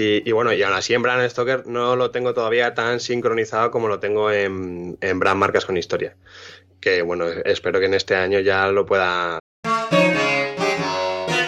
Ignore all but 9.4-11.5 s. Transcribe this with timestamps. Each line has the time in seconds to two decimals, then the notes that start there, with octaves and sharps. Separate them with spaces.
9.64 A3
9.91 F3 D#4 C#5
10.13 C#3 G#3 C#4
10.57 F#3 G#3 G4
10.77 F#2 F#3
11.28 B3 F4 A#4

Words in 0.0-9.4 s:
y, y bueno, y aún así en Brand Stoker no lo tengo todavía tan sincronizado como lo tengo en, en Brand Marcas con Historia. Que bueno, espero que en este año ya lo pueda,